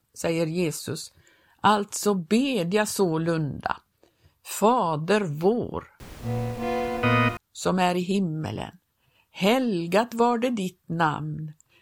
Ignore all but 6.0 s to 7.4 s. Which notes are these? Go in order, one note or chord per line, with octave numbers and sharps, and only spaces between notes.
A#2 B3
A#3 B3 F4
A#2 B3 F4 D#5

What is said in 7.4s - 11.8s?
som är i himmelen. Helgat var det ditt namn.